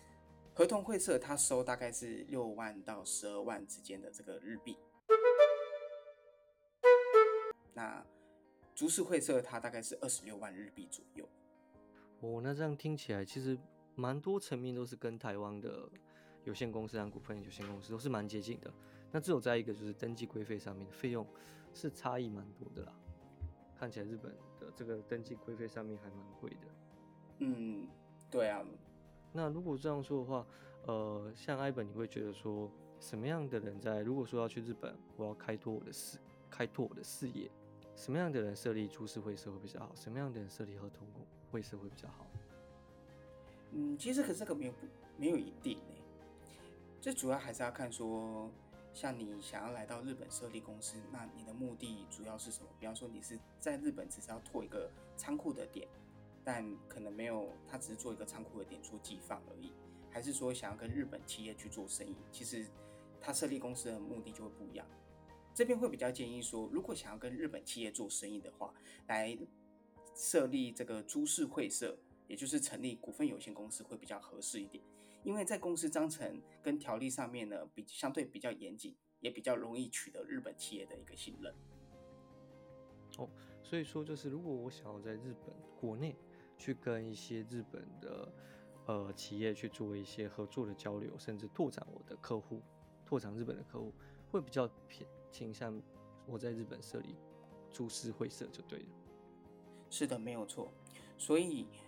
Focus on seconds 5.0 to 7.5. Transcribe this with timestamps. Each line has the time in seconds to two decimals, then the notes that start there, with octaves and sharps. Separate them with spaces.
5.09 A4
5.22 B4
5.38 D5
6.83 B4
7.13 A4